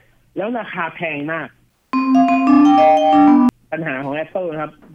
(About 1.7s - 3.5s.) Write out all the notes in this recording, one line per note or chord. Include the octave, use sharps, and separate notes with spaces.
C4
F5
C4
D4
G5
D#5
G5
D4
B3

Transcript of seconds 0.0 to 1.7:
แล้วราคาแพงมาก